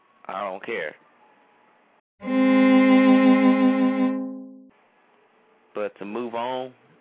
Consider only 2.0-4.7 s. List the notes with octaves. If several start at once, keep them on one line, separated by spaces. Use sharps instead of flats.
G#3 C4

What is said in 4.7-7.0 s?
But to move on